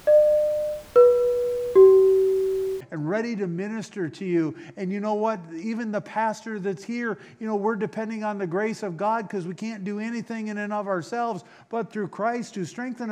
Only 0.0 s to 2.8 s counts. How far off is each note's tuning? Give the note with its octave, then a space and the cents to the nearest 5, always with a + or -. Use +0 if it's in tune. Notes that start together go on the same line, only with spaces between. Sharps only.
D5 +45
B4 -20
G4 -45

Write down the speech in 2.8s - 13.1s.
and ready to minister to you. And you know what? Even the pastor that's here, you know, we're depending on the grace of God because we can't do anything in and of ourselves, but through Christ who strengthens